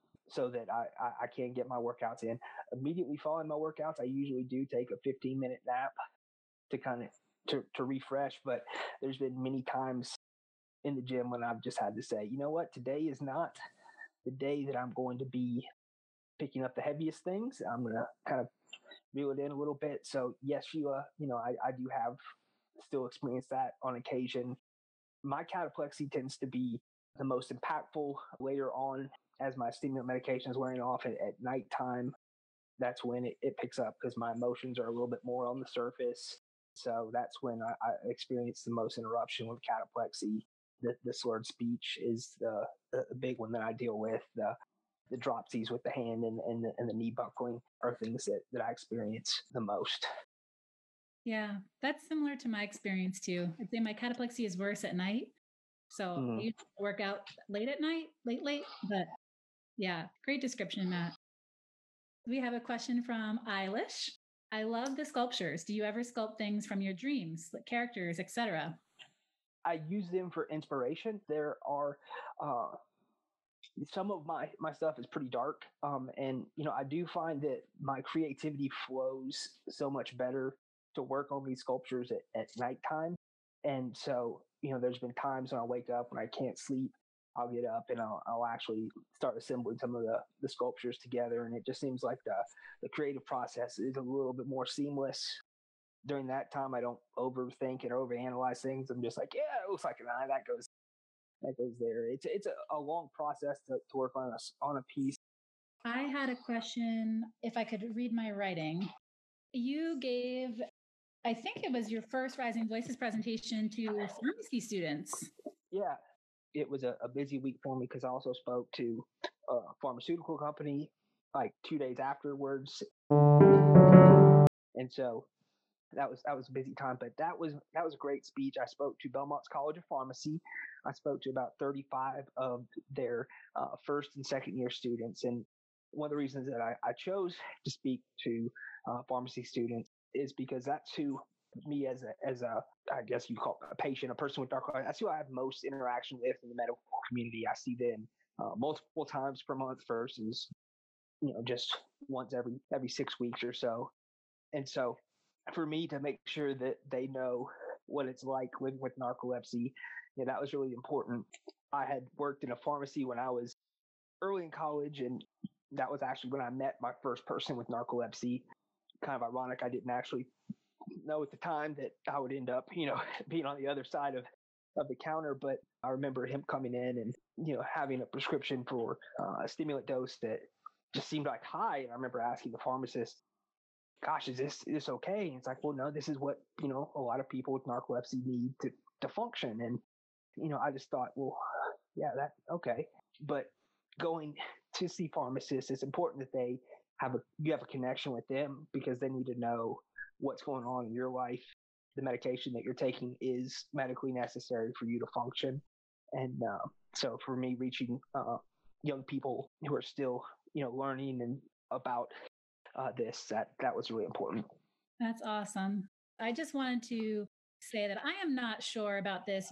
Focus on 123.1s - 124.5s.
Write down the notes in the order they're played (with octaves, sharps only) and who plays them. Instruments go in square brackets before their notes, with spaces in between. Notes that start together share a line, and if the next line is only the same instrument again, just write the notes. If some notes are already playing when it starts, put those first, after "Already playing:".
Already playing: [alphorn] D3
[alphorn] D3 [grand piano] G3
[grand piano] F#3
F#3
G3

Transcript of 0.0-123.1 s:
so that I, I, I can get my workouts in. Immediately following my workouts, I usually do take a 15 minute nap to kind of to, to refresh. But there's been many times in the gym when I've just had to say, you know what, today is not the day that I'm going to be picking up the heaviest things. I'm going to kind of reel it in a little bit. So yes, you Sheila, you know, I, I do have still experience that on occasion. My cataplexy tends to be the most impactful later on as my stimulant medication is wearing off at, at nighttime. That's when it, it picks up because my emotions are a little bit more on the surface. So that's when I, I experience the most interruption with cataplexy. The, the slurred speech is the, the big one that I deal with. The the dropsies with the hand and, and, the, and the knee buckling are things that, that I experience the most. Yeah, that's similar to my experience too. I'd say my cataplexy is worse at night. So mm. I usually work out late at night, late, late. But yeah, great description, Matt. We have a question from Eilish. I love the sculptures. Do you ever sculpt things from your dreams, like characters, etc.? I use them for inspiration. There are uh, some of my my stuff is pretty dark um and you know i do find that my creativity flows so much better to work on these sculptures at, at nighttime and so you know there's been times when i wake up when i can't sleep i'll get up and i'll, I'll actually start assembling some of the the sculptures together and it just seems like the the creative process is a little bit more seamless during that time i don't overthink and overanalyze things i'm just like yeah it looks like an eye that goes that goes there. It's it's a, a long process to, to work on a on a piece. I had a question. If I could read my writing, you gave, I think it was your first Rising Voices presentation to pharmacy students. Yeah, it was a, a busy week for me because I also spoke to a pharmaceutical company like two days afterwards,